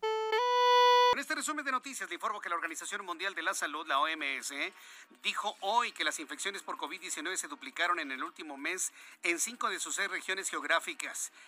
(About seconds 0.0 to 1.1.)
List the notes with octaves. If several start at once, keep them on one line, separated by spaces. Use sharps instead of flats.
A4
A4
B4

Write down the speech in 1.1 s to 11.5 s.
En este resumen de noticias le informo que la Organización Mundial de la Salud, la OMS, dijo hoy que las infecciones por COVID-19 se duplicaron en el último mes en cinco de sus seis regiones geográficas